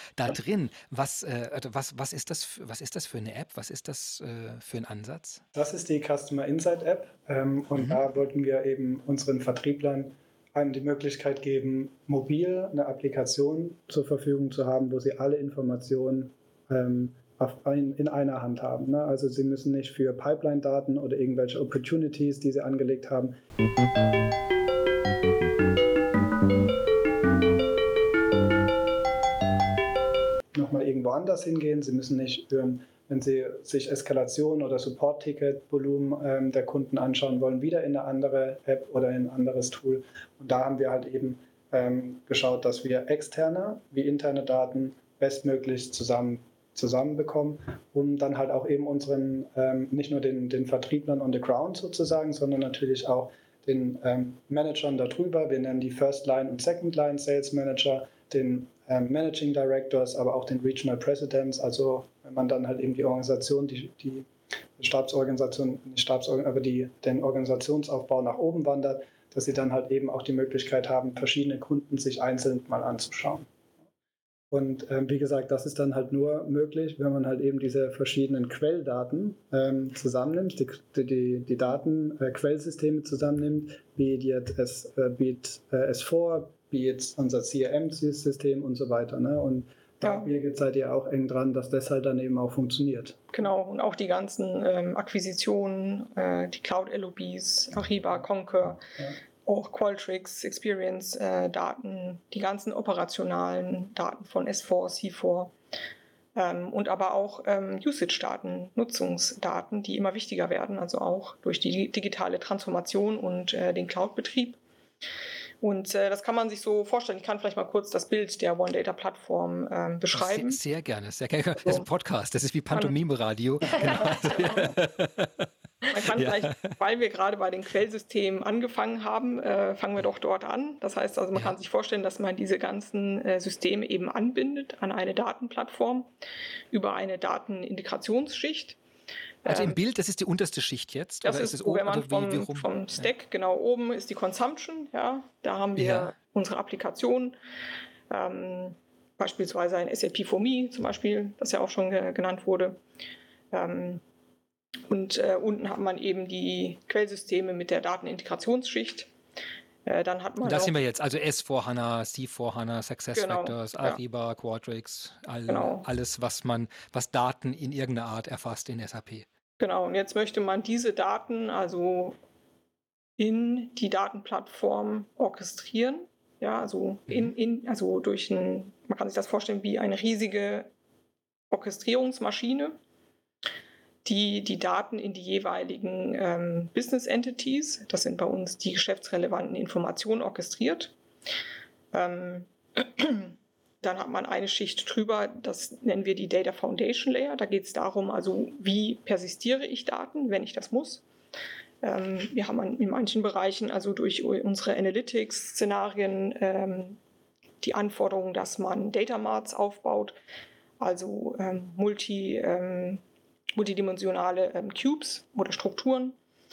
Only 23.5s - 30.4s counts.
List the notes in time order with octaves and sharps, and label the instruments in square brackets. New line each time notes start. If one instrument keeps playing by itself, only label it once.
[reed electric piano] A2 [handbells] G4
[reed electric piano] B2 [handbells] G5
[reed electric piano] A2 [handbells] D#5
[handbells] G4
G5
F#4
C5
F#4
[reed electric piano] G2 [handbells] F#5
[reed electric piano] F#2 [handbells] A4
[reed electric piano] E2 [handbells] F#4
[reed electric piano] F#2 [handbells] D#4
[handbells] B4
D#4
[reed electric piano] G2 [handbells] A3
[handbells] A3
[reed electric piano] G2
[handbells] B4
C5
A4
D#4
[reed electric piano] F#2 [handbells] C4
[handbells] A4
C5
A4
A4
E4
[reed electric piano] G2 [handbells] C5
[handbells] E4
C5
C5
G5
G5
[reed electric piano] G2 [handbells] E5
[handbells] G5
G4
C5
C5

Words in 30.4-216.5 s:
nochmal irgendwo anders hingehen. Sie müssen nicht, ähm, wenn sie sich Eskalation oder Support-Ticket-Volumen ähm, der Kunden anschauen wollen, wieder in eine andere App oder in ein anderes Tool. Und da haben wir halt eben ähm, geschaut, dass wir externe wie interne Daten bestmöglich zusammen zusammenbekommen, um dann halt auch eben unseren, ähm, nicht nur den, den Vertrieblern on the ground sozusagen, sondern natürlich auch den ähm, Managern darüber. Wir nennen die First Line und Second Line Sales Manager, den ähm, Managing Directors, aber auch den Regional Presidents. Also wenn man dann halt eben die Organisation, die, die Stabsorganisation, nicht Stabsorganisation, aber die, den Organisationsaufbau nach oben wandert, dass sie dann halt eben auch die Möglichkeit haben, verschiedene Kunden sich einzeln mal anzuschauen. Und ähm, wie gesagt, das ist dann halt nur möglich, wenn man halt eben diese verschiedenen Quelldaten ähm, zusammennimmt, die, die, die Daten, äh, Quellsysteme zusammennimmt, wie jetzt S, äh, wie äh, S4, wie jetzt unser CRM-System und so weiter. Ne? Und da ja. seid ihr auch eng dran, dass das halt dann eben auch funktioniert. Genau, und auch die ganzen ähm, Akquisitionen, äh, die Cloud-LOBs, Ariba, Concur, ja auch Qualtrics, Experience-Daten, äh, die ganzen operationalen Daten von S4, C4 ähm, und aber auch ähm, Usage-Daten, Nutzungsdaten, die immer wichtiger werden, also auch durch die digitale Transformation und äh, den Cloud-Betrieb. Und äh, das kann man sich so vorstellen. Ich kann vielleicht mal kurz das Bild der One Data Plattform ähm, beschreiben. Sehr, sehr, gerne, sehr gerne. Das ist ein Podcast, das ist wie Pantomime-Radio. genau. Man kann ja. vielleicht, weil wir gerade bei den Quellsystemen angefangen haben, äh, fangen wir doch dort an. Das heißt also, man ja. kann sich vorstellen, dass man diese ganzen äh, Systeme eben anbindet an eine Datenplattform über eine Datenintegrationsschicht. Also im ähm, Bild, das ist die unterste Schicht jetzt? Das ist, ist oben, man vom, wie, wie vom Stack, ja. genau oben ist die Consumption, ja. Da haben wir ja. unsere Applikation, ähm, beispielsweise ein SAP for Me zum Beispiel, das ja auch schon genannt wurde. Ähm, und äh, unten hat man eben die Quellsysteme mit der Datenintegrationsschicht. Äh, dann hat man das sehen wir jetzt, also S4HANA, C4HANA, SuccessFactors, genau, Ariba, ja. Quadrix, all, genau. alles, was man, was Daten in irgendeiner Art erfasst in SAP. Genau, und jetzt möchte man diese Daten also in die Datenplattform orchestrieren. Ja, also in, mhm. in, also durch ein, man kann sich das vorstellen wie eine riesige Orchestrierungsmaschine die die Daten in die jeweiligen ähm, Business Entities, das sind bei uns die geschäftsrelevanten Informationen, orchestriert. Ähm, dann hat man eine Schicht drüber, das nennen wir die Data Foundation Layer. Da geht es darum, also wie persistiere ich Daten, wenn ich das muss. Ähm, wir haben in manchen Bereichen, also durch unsere Analytics-Szenarien, ähm, die Anforderung, dass man Data Marts aufbaut, also ähm, multi, ähm, multidimensionale ähm, Cubes oder Strukturen.